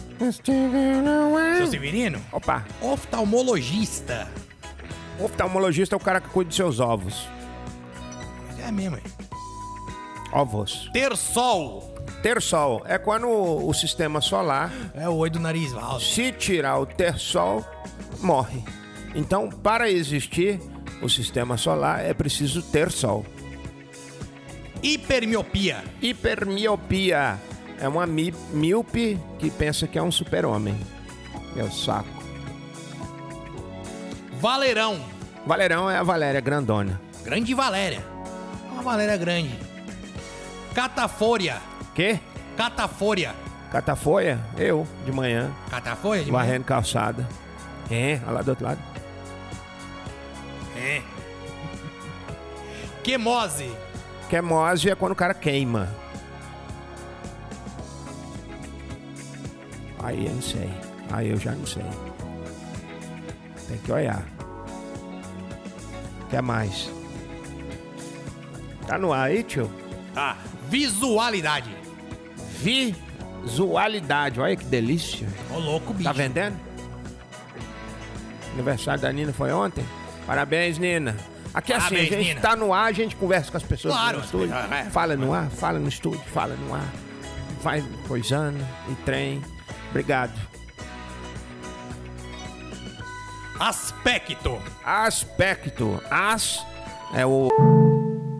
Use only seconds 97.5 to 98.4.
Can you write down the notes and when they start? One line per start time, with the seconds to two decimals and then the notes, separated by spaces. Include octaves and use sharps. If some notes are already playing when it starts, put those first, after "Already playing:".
Already playing: A4 A5
97.58 C#3 E3 A3